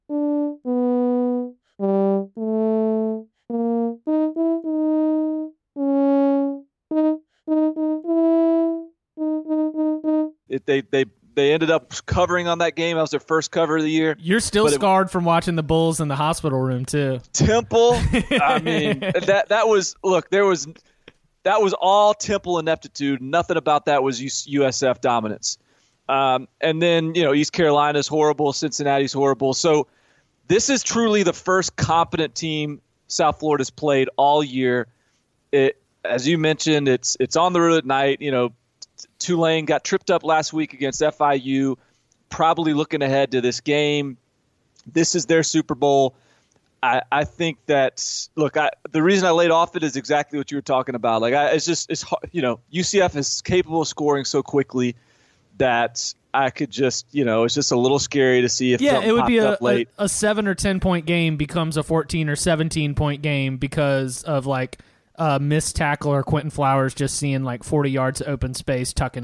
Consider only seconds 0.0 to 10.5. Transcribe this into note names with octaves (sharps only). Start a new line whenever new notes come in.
D4
B3
G3
A3
A#3
D#4
E4
D#4
C#4
D#4
D#4
D#4
E4
D#4
D#4
D#4
D#4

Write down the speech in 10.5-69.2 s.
It, they they they ended up covering on that game. That was their first cover of the year. You're still scarred it, from watching the Bulls in the hospital room too. Temple. I mean, that that was look. There was that was all Temple ineptitude. Nothing about that was USF dominance. Um, and then you know East Carolina's horrible, Cincinnati's horrible. So this is truly the first competent team South Florida's played all year. It, as you mentioned, it's it's on the road at night. You know, Tulane got tripped up last week against FIU. Probably looking ahead to this game. This is their Super Bowl. I, I think that look, I, the reason I laid off it is exactly what you were talking about. Like, I, it's just it's you know UCF is capable of scoring so quickly that I could just you know it's just a little scary to see if yeah it would be a, a, a seven or ten point game becomes a fourteen or seventeen point game because of like a missed tackle or Quinton Flowers just seeing like forty yards of open space tucking